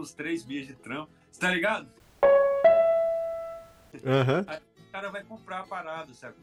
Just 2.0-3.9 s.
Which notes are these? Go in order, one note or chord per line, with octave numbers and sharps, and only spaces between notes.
C#5
E5